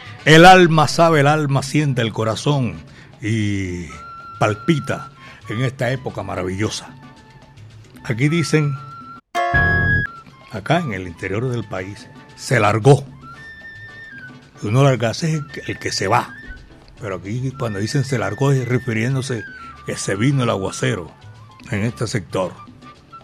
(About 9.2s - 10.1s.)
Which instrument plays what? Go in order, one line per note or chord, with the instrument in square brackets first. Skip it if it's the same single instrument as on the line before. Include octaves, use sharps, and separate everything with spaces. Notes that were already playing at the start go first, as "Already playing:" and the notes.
[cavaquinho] F4 C#5 E5
[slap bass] E1 F#2 B2 [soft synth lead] G#6